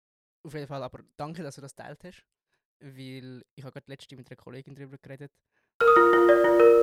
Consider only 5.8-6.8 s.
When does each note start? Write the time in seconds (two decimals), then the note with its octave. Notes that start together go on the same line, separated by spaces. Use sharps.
5.81 A#4 F6
5.87 D#6
5.96 F4 F6
6.13 F4
6.29 D5
6.44 F4
6.60 A#4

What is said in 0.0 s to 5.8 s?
Auf jeden Fall, aber danke, dass du das teilt hast. Weil ich habe gerade letztens mit einer Kollegin darüber geredet.